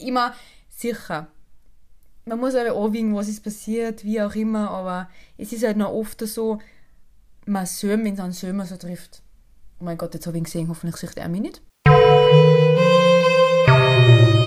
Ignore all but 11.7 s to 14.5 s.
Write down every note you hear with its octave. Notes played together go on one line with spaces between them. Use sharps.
D3 B4
D#3
F3 C5
E3 C5
C3 D#5
B2
A#2
A2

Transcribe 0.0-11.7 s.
Immer sicher. Man muss aber anwiegen, was ist passiert, wie auch immer, aber es ist halt noch oft so, man selber, wenn es einen selber so trifft. Oh mein Gott, jetzt habe ich ihn gesehen, hoffentlich sieht er mich nicht.